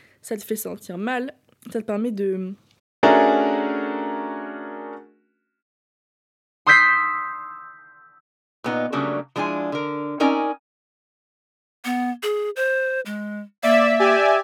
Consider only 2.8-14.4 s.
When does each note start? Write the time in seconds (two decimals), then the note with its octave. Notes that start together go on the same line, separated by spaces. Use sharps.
3.03 A3 C#4 D4 F#4 G#4 A#4
6.67 C6 D#6 E6 G6 B6 C7
8.64 A#2 B3 D#4
8.92 C#3 F#3 G3 A3 A#3 D4
9.36 F3 G#3 D4 E4 G#5
9.72 D3 A#4
10.20 C4 C#4 D#4 A#4 D5 G#5
11.85 B3
12.23 G#4
12.56 C5
13.06 G#3
13.63 A#3 D5 E5
13.99 G4 D5 G#5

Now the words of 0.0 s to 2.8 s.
ça te fait sentir mal. Ça te permet de